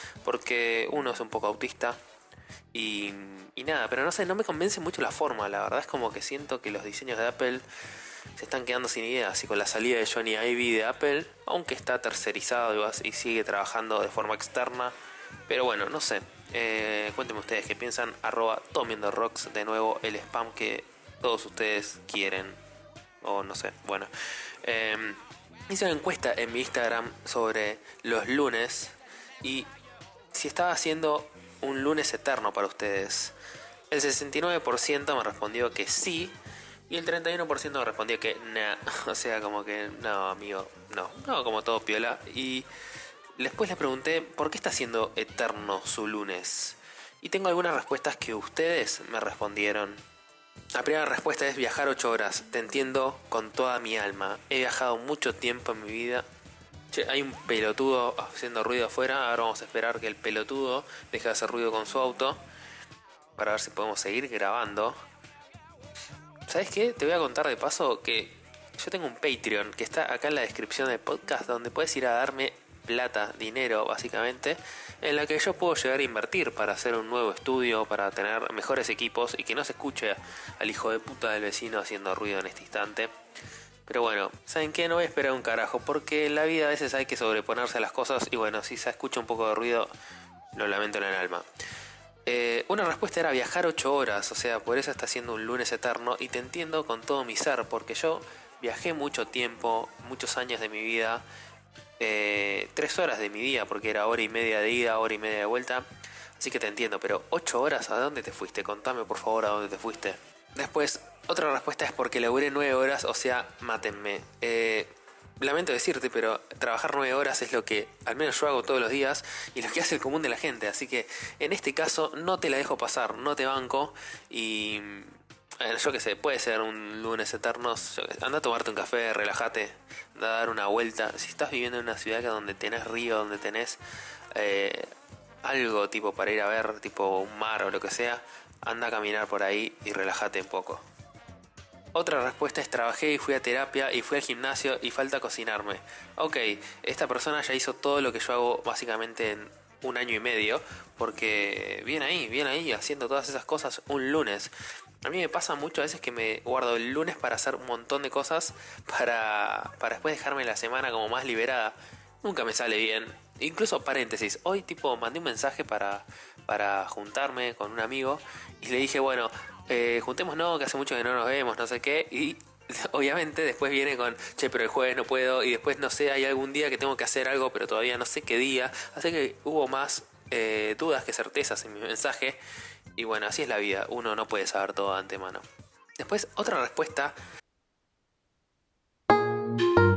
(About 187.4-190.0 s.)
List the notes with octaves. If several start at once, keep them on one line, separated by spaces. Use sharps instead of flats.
A#2 G#4
F4
G2 A#4